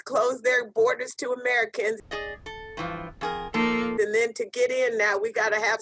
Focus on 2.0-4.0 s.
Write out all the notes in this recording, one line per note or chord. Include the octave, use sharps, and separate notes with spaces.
G#4 D5 D#5
A4
G2 E3 F3
F2 G#4 A#4
F3 A#3 D#4 A4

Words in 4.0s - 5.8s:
and then to get in now, we got to have